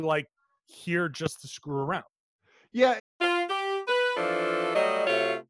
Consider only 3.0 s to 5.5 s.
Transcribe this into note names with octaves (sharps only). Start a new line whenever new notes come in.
F4
G4
B4
E3 F3 D4 F4 A4
F#3 G3 A3 D#5
C3 A3 F4 F#4 C#5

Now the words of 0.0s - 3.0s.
like here just to screw around. Yeah,